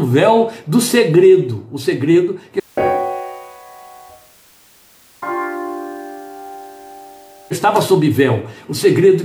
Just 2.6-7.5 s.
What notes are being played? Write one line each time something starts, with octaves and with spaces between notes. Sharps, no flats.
F#4 B4 C#5 D#5 G5
D4 F4 G4 C#6